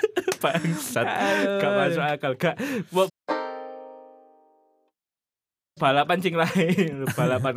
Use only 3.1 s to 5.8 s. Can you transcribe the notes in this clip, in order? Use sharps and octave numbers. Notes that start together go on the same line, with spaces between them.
C4 D#4 G4 A4 A#4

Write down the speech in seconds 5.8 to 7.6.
balapan cing lain balapan